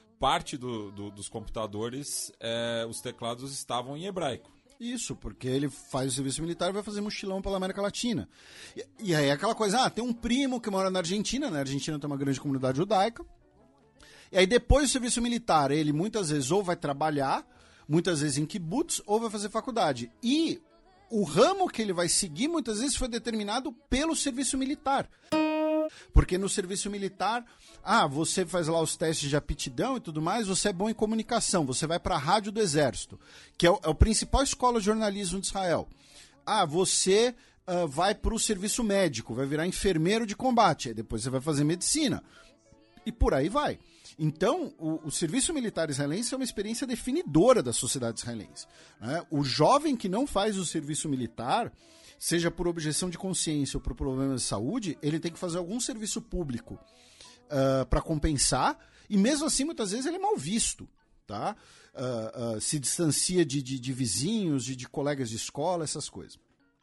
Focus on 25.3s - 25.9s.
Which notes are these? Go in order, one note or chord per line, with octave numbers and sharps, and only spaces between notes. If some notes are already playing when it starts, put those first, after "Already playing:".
D#4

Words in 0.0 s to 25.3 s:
parte do, do, dos computadores, é, os teclados estavam em hebraico. Isso, porque ele faz o serviço militar e vai fazer mochilão pela América Latina. E, e aí é aquela coisa, ah, tem um primo que mora na Argentina, na Argentina tem uma grande comunidade judaica. E aí depois do serviço militar, ele muitas vezes ou vai trabalhar, muitas vezes em kibbutz, ou vai fazer faculdade. E o ramo que ele vai seguir muitas vezes foi determinado pelo serviço militar.